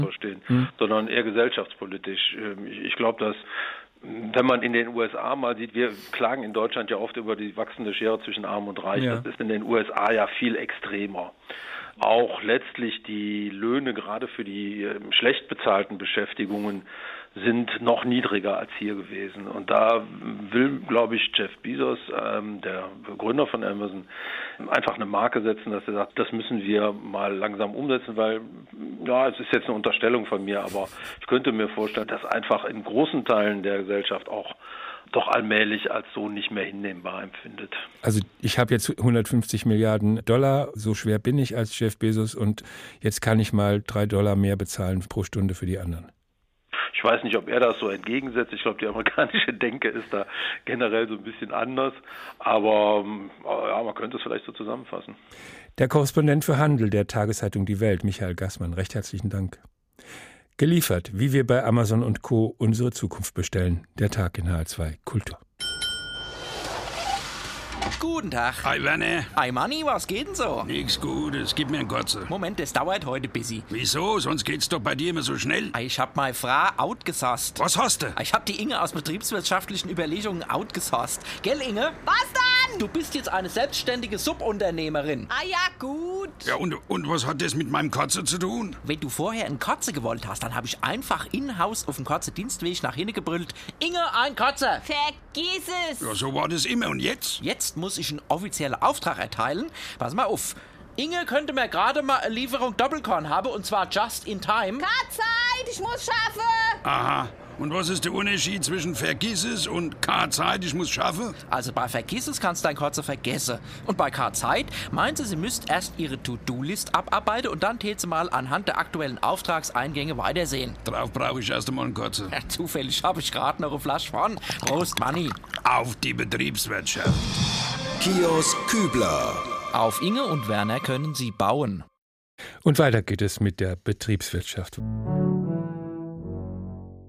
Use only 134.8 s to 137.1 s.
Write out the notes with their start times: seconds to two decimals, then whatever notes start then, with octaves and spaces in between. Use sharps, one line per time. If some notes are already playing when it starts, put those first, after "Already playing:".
Already playing: A1 A2
135.06 D3 F#3
135.43 E3
136.18 F#1 F#2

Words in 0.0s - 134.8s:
zu verstehen, Mhm. sondern eher gesellschaftspolitisch. Ähm, Ich, glaube, dass wenn man in den USA mal sieht, wir klagen in Deutschland ja oft über die wachsende Schere zwischen Arm und Reich. Ja. Das ist in den USA ja viel extremer. Auch letztlich die Löhne gerade für die ähm, schlecht bezahlten Beschäftigungen sind noch niedriger als hier gewesen. Und da will, glaube ich, Jeff Bezos, ähm, der Gründer von Amazon, einfach eine Marke setzen, dass er sagt, das müssen wir mal langsam umsetzen, weil, ja, es ist jetzt eine Unterstellung von mir, aber ich könnte mir vorstellen, dass einfach in großen Teilen der Gesellschaft auch doch allmählich als so nicht mehr hinnehmbar empfindet. Also ich habe jetzt 150 Milliarden Dollar, so schwer bin ich als Jeff Bezos und jetzt kann ich mal drei Dollar mehr bezahlen pro Stunde für die anderen. Ich weiß nicht, ob er das so entgegensetzt. Ich glaube, die amerikanische Denke ist da generell so ein bisschen anders. Aber ähm, ja, man könnte es vielleicht so zusammenfassen. Der Korrespondent für Handel der Tageszeitung Die Welt, Michael Gassmann, recht herzlichen Dank. Geliefert, wie wir bei Amazon und Co. unsere Zukunft bestellen. Der Tag in H2 Kultur. Guten Tag. Hi, Werner. Hi, Manni, was geht denn so? Nix Gutes, gib mir einen Kotze. Moment, das dauert heute busy. Wieso? Sonst geht's doch bei dir immer so schnell. Ich hab meine Frau outgesasst. Was hast du? Ich hab die Inge aus betriebswirtschaftlichen Überlegungen outgesasst. Gell, Inge? Was dann? Du bist jetzt eine selbstständige Subunternehmerin. Ah ja, gut. Ja, und, und was hat das mit meinem Kotze zu tun? Wenn du vorher einen Kotze gewollt hast, dann habe ich einfach in-house auf dem Kotze-Dienstweg nach hinten gebrüllt. Inge, ein Kotze! Vergiss es. Ja, so war das immer. Und jetzt? Jetzt muss ich einen offiziellen Auftrag erteilen. Pass mal auf. Inge könnte mir gerade mal eine Lieferung Doppelkorn haben und zwar just in time. Keine Zeit, ich muss schaffen. Aha. Und was ist der Unterschied zwischen vergiss es und K-Zeit, ich muss schaffen? Also bei Vergiss es kannst du dein Kotze vergessen. Und bei K-Zeit meint sie, sie müsst erst ihre To-Do-List abarbeiten und dann tät sie mal anhand der aktuellen Auftragseingänge weitersehen. Drauf brauche ich erst einmal einen Kotze. Ja, zufällig habe ich gerade noch eine Flasche von. Prost, Manni. Auf die Betriebswirtschaft. Kiosk Kübler. Auf Inge und Werner können Sie bauen. Und weiter geht es mit der Betriebswirtschaft.